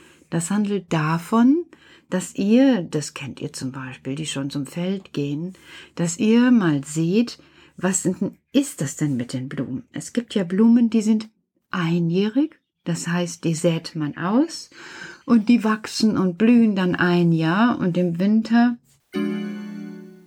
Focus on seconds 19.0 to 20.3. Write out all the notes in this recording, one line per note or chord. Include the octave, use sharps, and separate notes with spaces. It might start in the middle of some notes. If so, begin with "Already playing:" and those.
F3 G#3 D4 F#4 F#6 C7